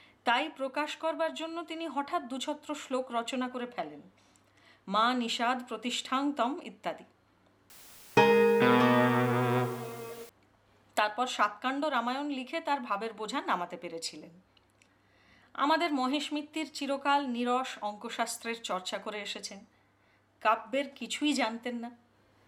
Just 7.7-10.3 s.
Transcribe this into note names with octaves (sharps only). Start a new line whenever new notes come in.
G#3 G#4 A#4
B2
A#3